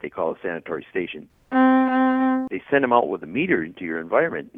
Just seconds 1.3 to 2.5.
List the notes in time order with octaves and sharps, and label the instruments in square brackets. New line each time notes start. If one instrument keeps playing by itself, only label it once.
[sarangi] C4
C4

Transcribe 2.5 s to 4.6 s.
They send them out with a meter into your environment.